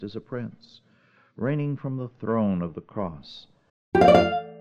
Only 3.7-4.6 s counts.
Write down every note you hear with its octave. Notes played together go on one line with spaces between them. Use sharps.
G4
F5
D5
F5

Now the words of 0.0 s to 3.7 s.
is a prince, reigning from the throne of the cross